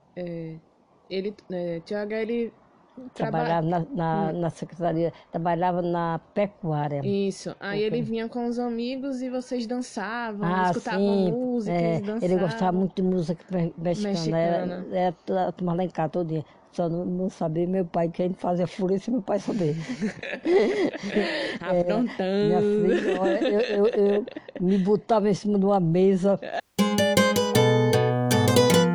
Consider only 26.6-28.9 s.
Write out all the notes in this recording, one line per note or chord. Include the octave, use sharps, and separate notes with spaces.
G#3 C5
D5
G#3 C5
B4
B2 A4
B2
G#2 A4
C5
B4
F3 B4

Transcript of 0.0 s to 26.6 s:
é, ele, é, H ele Trabalhava na, na, hum. na, secretaria, trabalhava na pecuária. Isso. Aí ele vinha com os amigos e vocês dançavam, ah, escutavam sim, música, é, Ele gostava muito de música mexicana. mexicana. Era, era, era lá em casa todo dia. Só não, não sabia meu pai, que a gente fazia se meu pai souber. Aprontando. É, minha filha, olha, eu, eu, eu, me botava em cima de uma mesa,